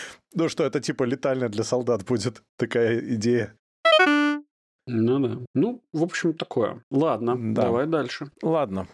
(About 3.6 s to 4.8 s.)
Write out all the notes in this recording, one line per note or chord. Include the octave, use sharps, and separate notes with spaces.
E5
D#5
F#4
D4